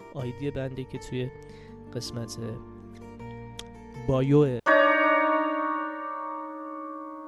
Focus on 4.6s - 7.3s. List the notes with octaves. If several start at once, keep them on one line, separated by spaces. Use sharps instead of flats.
D4 D#4 C#5 A#5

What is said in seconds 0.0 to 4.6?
آیدی بنده که توی قسمت بایو